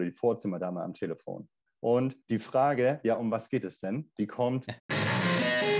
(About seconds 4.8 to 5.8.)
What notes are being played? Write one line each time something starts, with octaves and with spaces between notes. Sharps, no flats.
D2 G#2
B1
A2 F3
B3 D#5
D#2 G#4